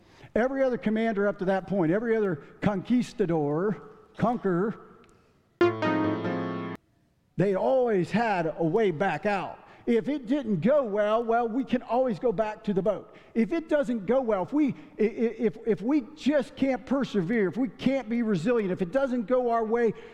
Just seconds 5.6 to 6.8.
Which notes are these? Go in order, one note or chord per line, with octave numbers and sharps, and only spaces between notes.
A2 F4
F3 G#3 C4 D#4
A2
F3 G#3 C4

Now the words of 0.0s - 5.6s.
Every other commander up to that point, every other conquistador, conqueror,